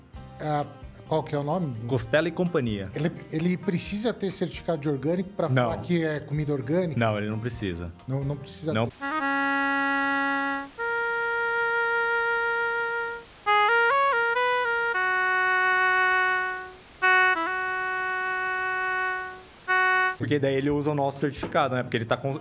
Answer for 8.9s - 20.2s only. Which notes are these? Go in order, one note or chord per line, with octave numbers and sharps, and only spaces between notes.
C#4
D#4
C#4
A#4
G#4
A#4
C#5
A#4
B4
A#4
F#4
F#4
E4
F#4
F#4